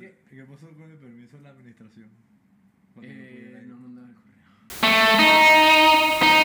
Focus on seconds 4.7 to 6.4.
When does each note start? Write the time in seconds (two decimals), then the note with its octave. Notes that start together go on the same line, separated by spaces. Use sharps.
4.83 A3
5.19 D#4
6.23 D#4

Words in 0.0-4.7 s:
que- ¿qué pasó con el permiso de la administración? Eh, no mandaba el correo.